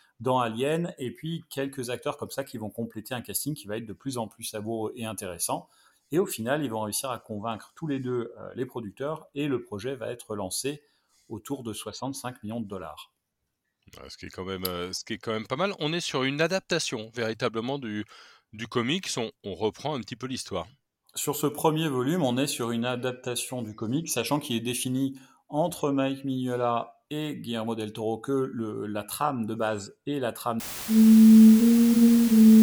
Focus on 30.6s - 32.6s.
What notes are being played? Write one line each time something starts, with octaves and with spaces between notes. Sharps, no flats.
A3
A#3
A#3
A3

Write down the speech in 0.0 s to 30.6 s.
dans Alien, et puis quelques acteurs comme ça qui vont compléter un casting qui va être de plus en plus savoureux et intéressant. Et au final, ils vont réussir à convaincre tous les deux euh, les producteurs, et le projet va être lancé autour de 65 millions de dollars. Ce qui, est quand même, euh, pas mal. On est sur une adaptation véritablement du, du comics. On, reprend un petit peu l'histoire. Sur ce premier volume, on est sur une adaptation du comic, sachant qu'il est défini entre Mike Mignola et Guillermo del Toro que la trame de base et la trame